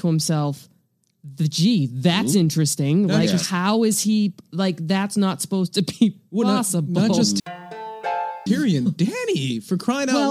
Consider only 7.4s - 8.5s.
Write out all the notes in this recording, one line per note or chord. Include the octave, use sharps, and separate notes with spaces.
F3
A3
A4 C5 D5 F5 G#5 A5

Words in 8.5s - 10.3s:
Tyrion, Dany, for crying out